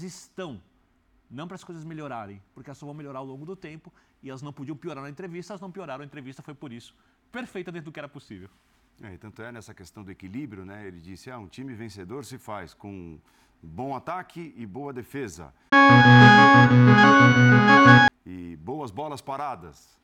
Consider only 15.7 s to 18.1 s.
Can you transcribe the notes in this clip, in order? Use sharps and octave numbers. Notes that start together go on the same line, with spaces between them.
C#4 G#5
B2
B2
G#3
C#4
B2
B2
G#3
G#5
C#4 F#5
B2
B2
G#3
C#4 G#5
F#5
B2 G#5